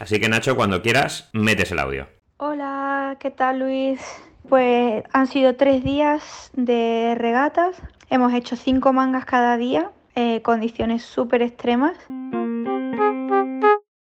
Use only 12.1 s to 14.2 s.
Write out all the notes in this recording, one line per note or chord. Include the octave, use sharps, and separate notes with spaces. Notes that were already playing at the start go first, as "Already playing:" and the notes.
Already playing: C4
A#3 F4
C4 G4
A#3
C4 G#4
G4
G#4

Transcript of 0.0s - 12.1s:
Así que Nacho, cuando quieras, metes el audio. Hola, ¿qué tal Luis? Pues han sido tres días de regatas. Hemos hecho cinco mangas cada día eh, condiciones súper extremas.